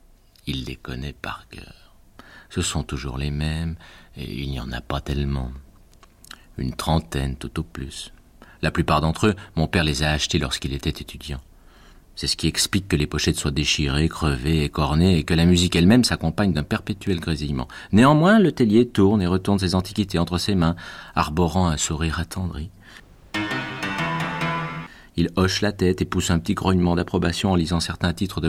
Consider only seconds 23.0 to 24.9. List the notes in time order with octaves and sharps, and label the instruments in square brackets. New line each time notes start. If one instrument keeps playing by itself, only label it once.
[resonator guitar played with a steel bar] G#2
C3
G2
E2
F2
E2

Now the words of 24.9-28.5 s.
Il hoche la tête et pousse un petit grognement d'approbation en lisant certains titres de